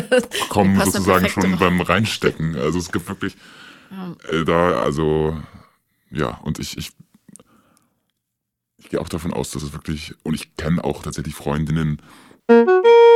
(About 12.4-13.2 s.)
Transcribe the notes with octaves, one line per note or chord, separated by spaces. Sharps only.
A#3
F#4
A#4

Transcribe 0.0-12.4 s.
kommen sozusagen schon drauf. beim Reinstecken. Also es gibt wirklich äh, da, also ja, und ich, ich, ich gehe auch davon aus, dass es wirklich, und ich kenne auch tatsächlich Freundinnen,